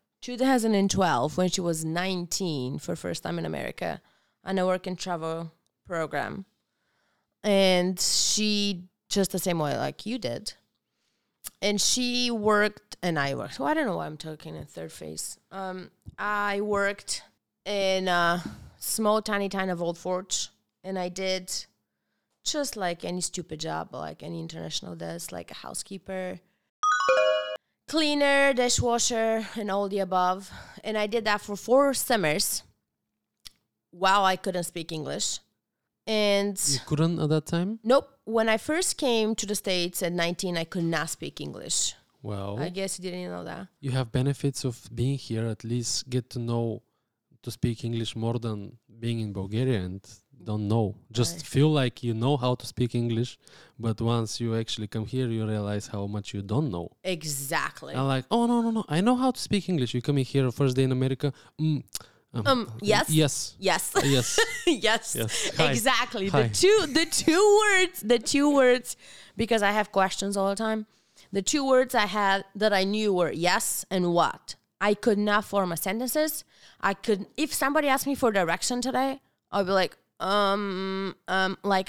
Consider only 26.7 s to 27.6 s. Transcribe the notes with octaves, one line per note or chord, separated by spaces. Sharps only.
D#6
F#6
C#6
C5
D#5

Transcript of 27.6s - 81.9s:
cleaner, dishwasher, and all the above. And I did that for four summers while I couldn't speak English. And You couldn't at that time? nope, when I first came to the States at 19, I could not speak English. Well, I guess you didn't know that. you have benefits of being here. At least get to know to speak English more than being in Bulgaria and don't know. Just Right. feel like you know how to speak English, but once you actually come here, you realize how much you don't know. Exactly. I'm like, oh no no no, I know how to speak English. You coming here first day in America? Mm, Um, yes. yes, Yes. yes. yes. Yes. Hi. Exactly. Hi. The two the two words, the two words because I have questions all the time. The two words I had that I knew were yes and what. I could not form a sentences. I could if somebody asked me for direction today, I'd be like, um, um, like